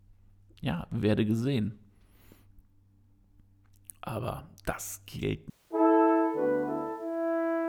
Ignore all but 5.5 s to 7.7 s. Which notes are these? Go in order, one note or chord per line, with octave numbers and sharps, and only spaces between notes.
E4 A4
D2 D3 B3 F#4 B4
E4 A4
E4